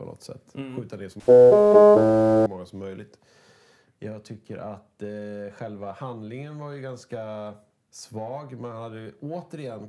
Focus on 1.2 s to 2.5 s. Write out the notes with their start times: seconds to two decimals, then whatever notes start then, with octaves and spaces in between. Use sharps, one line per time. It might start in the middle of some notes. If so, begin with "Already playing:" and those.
1.28 B2
1.52 G#3
1.74 G#3
1.96 A2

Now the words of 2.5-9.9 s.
många som möjligt. Jag tycker att eh, själva handlingen var ju ganska svag. Man hade ju återigen